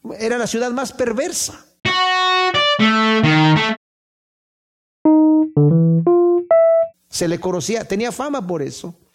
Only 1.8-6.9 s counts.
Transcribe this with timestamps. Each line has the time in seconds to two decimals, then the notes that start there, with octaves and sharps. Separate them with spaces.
1.86 F#4
2.54 D5
2.80 A3
3.24 D#3
3.56 A3
5.05 D#4
5.57 D3
5.71 E3
6.07 F4
6.51 E5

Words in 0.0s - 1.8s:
Era la ciudad más perversa.